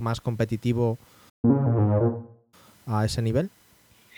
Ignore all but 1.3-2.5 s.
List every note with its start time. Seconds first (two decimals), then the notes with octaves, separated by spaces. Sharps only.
1.44 A#2
1.50 C#3
1.66 A#2
1.78 G#2
2.01 A#2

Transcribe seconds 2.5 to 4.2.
a ese nivel?